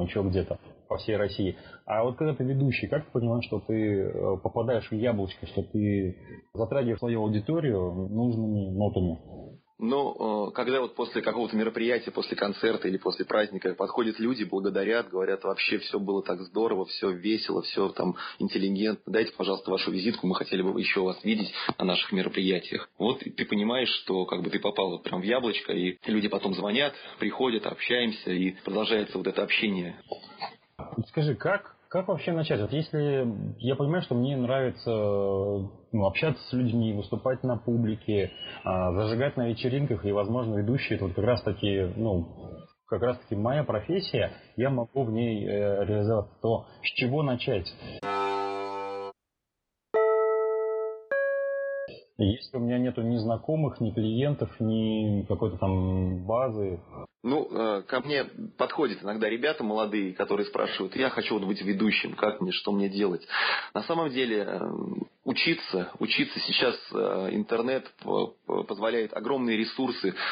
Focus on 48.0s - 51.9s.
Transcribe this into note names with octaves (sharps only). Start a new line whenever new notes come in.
G2
A4 E5
C#5